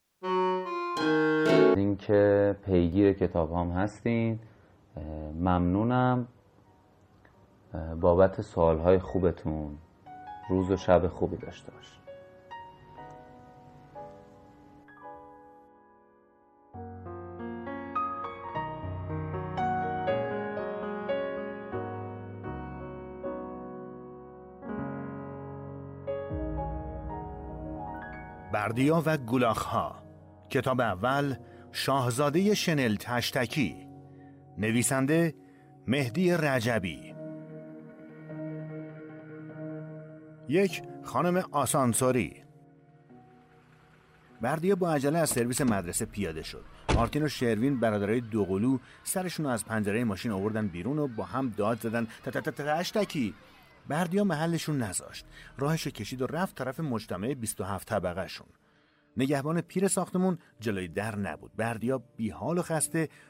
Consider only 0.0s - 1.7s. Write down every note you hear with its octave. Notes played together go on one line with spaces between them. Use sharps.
F#3
F4
D#3 G#5
A3 C#4 F#4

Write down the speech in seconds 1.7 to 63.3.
اینکه پیگیر کتاب هم هستین ممنونم. بابت سوالهای خوبتون روز و شب خوبی داشته باشید بردیا و گلاخها کتاب اول شاهزاده شنل تشتکی. نویسنده مهدی رجبی. یک خانم آسانسوری. بردیا با عجله از سرویس مدرسه پیاده شد. مارتین و شروین برادرای دوقلو سرشون از پنجره ماشین آوردن بیرون و با هم داد زدن. تشتکی بردیا محلشون نذاشت. راهش کشید و رفت طرف مجتمع 27 طبقه شون نگهبان پیر ساختمون جلوی در نبود. بردیا بیحال و خسته